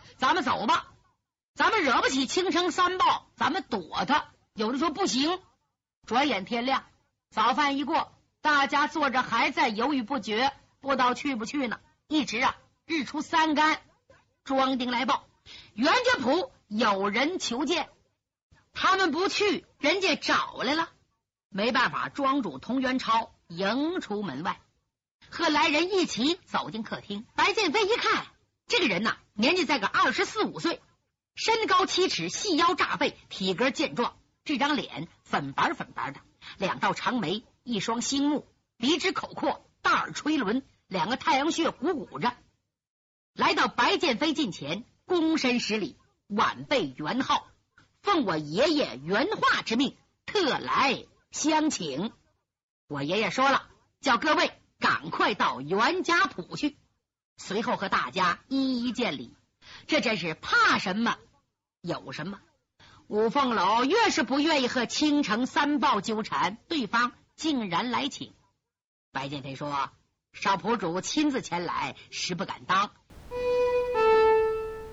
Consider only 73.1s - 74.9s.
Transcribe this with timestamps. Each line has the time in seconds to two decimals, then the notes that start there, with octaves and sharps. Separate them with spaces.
73.33 B4
73.96 A4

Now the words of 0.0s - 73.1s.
咱们走吧。咱们惹不起青城三豹，咱们躲他。有的说不行。转眼天亮，早饭一过，大家坐着还在犹豫不决，不知道去不去呢。一直啊，日出三竿，庄丁来报，袁家堡有人求见，他们不去，人家找来了。没办法，庄主童元超迎出门外。和来人一起走进客厅，白建飞一看，这个人呐，年纪在个二十四五岁，身高七尺，细腰炸背，体格健壮，这张脸粉白粉白的，两道长眉，一双星目，鼻直口阔，大耳垂轮，两个太阳穴鼓鼓着。来到白剑飞近前，躬身施礼：“晚辈袁浩，奉我爷爷原话之命，特来相请。我爷爷说了，叫各位。”赶快到袁家堡去，随后和大家一一见礼。这真是怕什么有什么。五凤楼越是不愿意和青城三豹纠缠，对方竟然来请。白剑飞说：“少堡主亲自前来，实不敢当，